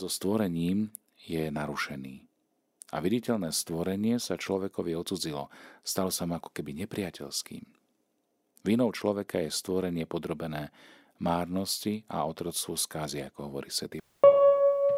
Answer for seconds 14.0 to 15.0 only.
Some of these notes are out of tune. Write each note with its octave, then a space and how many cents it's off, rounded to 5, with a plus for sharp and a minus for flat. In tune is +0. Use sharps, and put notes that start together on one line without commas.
C#5 +20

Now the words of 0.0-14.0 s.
so stvorením je narušený. A viditeľné stvorenie sa človekovi odsudzilo, stalo sa mu ako keby nepriateľským. Vinou človeka je stvorenie podrobené márnosti a otroctvu skázy, ako hovorí svätý